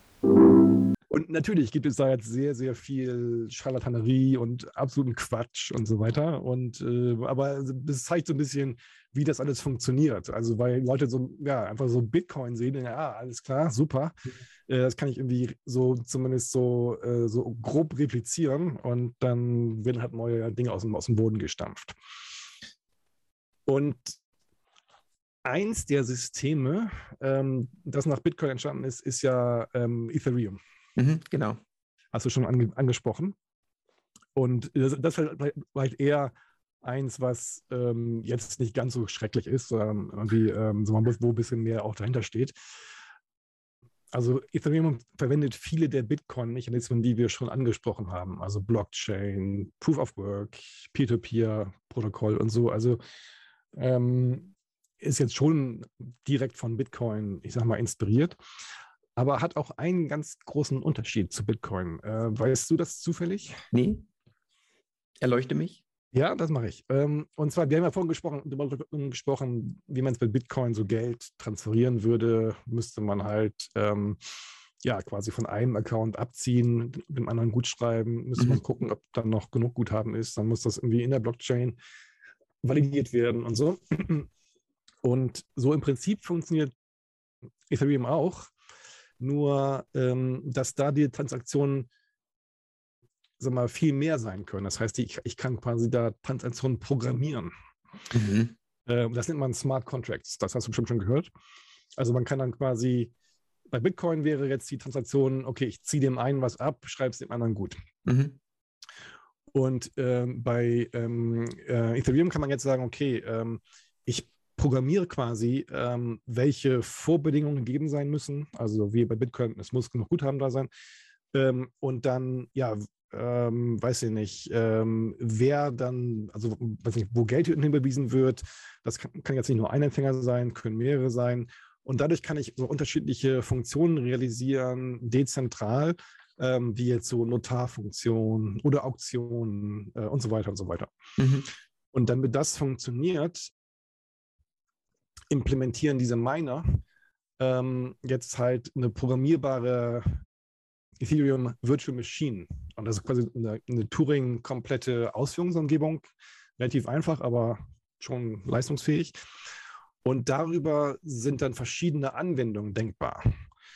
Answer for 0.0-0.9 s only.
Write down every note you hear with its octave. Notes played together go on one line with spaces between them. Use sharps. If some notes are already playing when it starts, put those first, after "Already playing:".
A2 G3 C4 E4 G4
E4 G4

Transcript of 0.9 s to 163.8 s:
Und natürlich gibt es da jetzt sehr, sehr viel Scharlatanerie und absoluten Quatsch und so weiter. Und äh, aber das zeigt so ein bisschen, wie das alles funktioniert. Also weil Leute so, ja, einfach so Bitcoin sehen, ja, alles klar, super. Äh, das kann ich irgendwie so zumindest so, äh, so grob replizieren und dann werden halt neue Dinge aus dem, aus dem Boden gestampft. Und eins der Systeme, ähm, das nach Bitcoin entstanden ist, ist ja ähm, Ethereum. Mhm. Genau. Hast du schon ange angesprochen. Und das, das ist vielleicht- vielleicht eher eins, was ähm, jetzt nicht ganz so schrecklich ist, sondern irgendwie, ähm, so man muss, wo ein bisschen mehr auch dahinter steht. Also Ethereum verwendet viele der Bitcoin-Mechanismen, die wir schon angesprochen haben. Also Blockchain, Proof of Work, Peer-to-Peer-Protokoll und so. Also ähm, ist jetzt schon direkt von Bitcoin, ich sag mal, inspiriert, aber hat auch einen ganz großen Unterschied zu Bitcoin. Äh, weißt du das zufällig? Nee. Erleuchte mich. Ja, das mache ich. Ähm, und zwar, wir haben ja vorhin gesprochen, darüber gesprochen, wie man es bei Bitcoin so Geld transferieren würde, müsste man halt ähm, ja quasi von einem Account abziehen, dem anderen gut schreiben, müsste man Mhm. gucken, ob dann noch genug Guthaben ist. Dann muss das irgendwie in der Blockchain validiert werden und so. Und so im Prinzip funktioniert Ethereum auch, nur ähm, dass da die Transaktionen sag mal, viel mehr sein können. Das heißt, ich, ich kann quasi da Transaktionen programmieren. Mhm. Äh, das nennt man Smart Contracts. Das hast du bestimmt schon gehört. Also man kann dann quasi, bei Bitcoin wäre jetzt die Transaktion, okay, ich ziehe dem einen was ab, schreibe es dem anderen gut. Mhm. Und ähm, bei ähm, äh, Ethereum kann man jetzt sagen, okay, ähm, ich programmiere quasi, ähm, welche Vorbedingungen gegeben sein müssen. Also wie bei Bitcoin, es muss genug Guthaben da sein. Ähm, und dann, ja, ähm, weiß ich nicht, wer dann, also weiß nicht, wo Geld hinüberwiesen wird, das kann, kann jetzt nicht nur ein Empfänger sein, können mehrere sein. Und dadurch kann ich so unterschiedliche Funktionen realisieren, dezentral, ähm, wie jetzt so Notarfunktionen oder Auktionen äh, und so weiter und so weiter. Mhm. Und damit das funktioniert, implementieren diese Miner ähm, jetzt halt eine programmierbare Ethereum Virtual Machine. Und das ist quasi eine, eine Turing-komplette Ausführungsumgebung. Relativ einfach, aber schon leistungsfähig. Und darüber sind dann verschiedene Anwendungen denkbar.